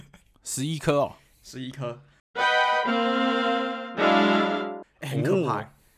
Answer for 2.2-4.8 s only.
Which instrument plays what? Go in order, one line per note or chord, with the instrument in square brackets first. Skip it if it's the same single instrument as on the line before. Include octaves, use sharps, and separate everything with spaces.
[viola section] B4 D#5 F#5 G5 B5
A#3 C4 F5
F#3 G#3 D4 E4 E5 F5